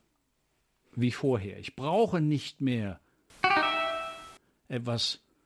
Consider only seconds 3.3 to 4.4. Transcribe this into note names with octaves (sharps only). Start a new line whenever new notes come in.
F#4
G4
D#4
E5